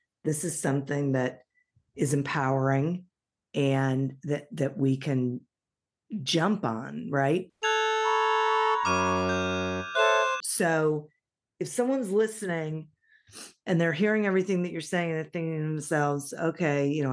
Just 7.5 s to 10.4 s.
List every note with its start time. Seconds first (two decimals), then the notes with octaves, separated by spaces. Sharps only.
7.63 A4 F#6 G#6 F7
8.04 A#5 B5 C#6
8.85 F#2 D6 F6 D#7
9.29 G6
9.95 A4 C5 C#5 E5 F#6 E7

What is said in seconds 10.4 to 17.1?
So if someone's listening and they're hearing everything that you're saying and they're thinking to themselves, okay, you know,